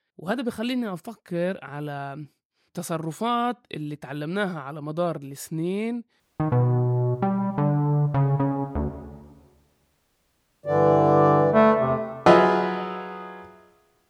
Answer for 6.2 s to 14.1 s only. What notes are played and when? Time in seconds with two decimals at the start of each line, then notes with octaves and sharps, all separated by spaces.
6.40 D#3
6.52 B2
7.22 G3
7.58 D3
8.14 C#3
8.40 C#3
8.75 D2
10.66 G2 D3 E3 D5
11.52 A3 B4
11.80 E2 C3
12.26 F#3 F4 G#4 B4 D#5 E5